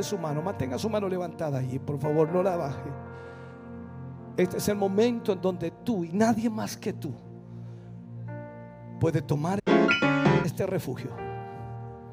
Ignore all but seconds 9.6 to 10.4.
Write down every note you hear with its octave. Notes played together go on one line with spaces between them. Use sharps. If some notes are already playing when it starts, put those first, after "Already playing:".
F3 G#3 A3 C#4 E4 F4
F6 B6 C#7 D#7 F#7
D3 C#4 D4
D#2 C#3 F3 G3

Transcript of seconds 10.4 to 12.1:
este refugio.